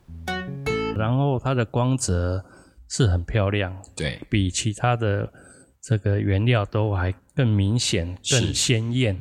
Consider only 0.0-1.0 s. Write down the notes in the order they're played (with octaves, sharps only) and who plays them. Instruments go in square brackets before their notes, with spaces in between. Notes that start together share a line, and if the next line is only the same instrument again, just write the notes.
[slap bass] E2
[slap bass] F#3 [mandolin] F#4
[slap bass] C#3
[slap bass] A1 [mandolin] A4